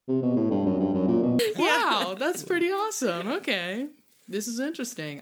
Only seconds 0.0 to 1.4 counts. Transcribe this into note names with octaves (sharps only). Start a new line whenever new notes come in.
C3
B2
A2
G2
F#2
G2
F#2
A#2
B2